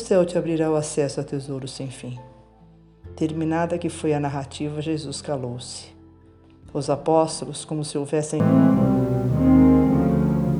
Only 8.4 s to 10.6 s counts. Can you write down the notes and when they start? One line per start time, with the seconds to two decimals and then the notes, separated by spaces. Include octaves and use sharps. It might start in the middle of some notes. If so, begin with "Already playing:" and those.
Already playing: A2 E3 G#3 C4
8.75 C2 B2 G3
9.32 D#2 D#3 G#3 C4
9.88 D2 C#3 F3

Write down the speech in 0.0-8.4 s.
céu te abrirá o acesso a tesouros sem fim. Terminada que foi a narrativa, Jesus calou-se. Os apóstolos, como se houvessem